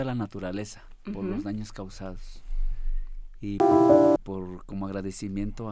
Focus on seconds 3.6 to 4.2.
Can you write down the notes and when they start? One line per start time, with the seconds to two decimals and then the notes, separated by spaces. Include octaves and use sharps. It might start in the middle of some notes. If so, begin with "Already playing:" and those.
Already playing: E4 F4 G4
3.71 E4
3.89 D4